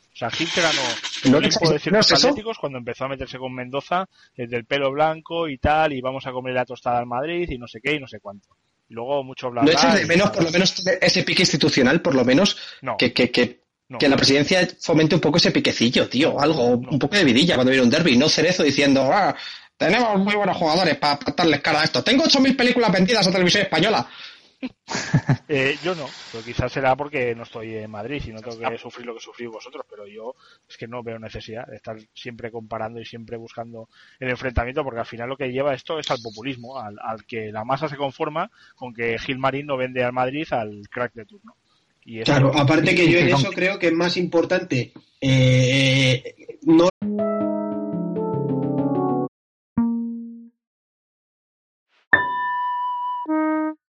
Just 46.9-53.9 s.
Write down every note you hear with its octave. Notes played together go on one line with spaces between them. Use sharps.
G#3
E5
D#4
D4
F3
A4
C#3
C4
D4
C#4
F#4
B3
A#3
B5 A6
D#4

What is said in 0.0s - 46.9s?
O sea, Gil te ganó ¿No el tiempo de ciertos no atléticos cuando empezó a meterse con Mendoza desde el pelo blanco y tal, y vamos a comer la tostada al Madrid y no sé qué y no sé cuánto. Y luego mucho bla ¿No echas de menos, por lo menos, ese pique institucional, por lo menos, No. que, que, que, No. que la presidencia fomente un poco ese piquecillo, tío? Algo, un poco de vidilla cuando viene un derby, no Cerezo diciendo, ah, tenemos muy buenos jugadores para darles cara a esto. Tengo 8.000 películas vendidas a televisión española. Eh, yo no, pero quizás será porque no estoy en Madrid y no tengo que sufrir lo que sufrís vosotros, pero yo es que no veo necesidad de estar siempre comparando y siempre buscando el enfrentamiento, porque al final lo que lleva esto es al populismo, al, al que la masa se conforma con que Gilmarín no vende al Madrid al crack de turno. Y eso- Claro, aparte que yo en eso creo que es más importante eh, no